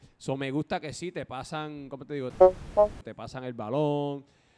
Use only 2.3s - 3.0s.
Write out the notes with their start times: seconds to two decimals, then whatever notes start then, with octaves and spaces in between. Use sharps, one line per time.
2.40 F#3
2.77 G#3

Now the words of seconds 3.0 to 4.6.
Te pasan el balón.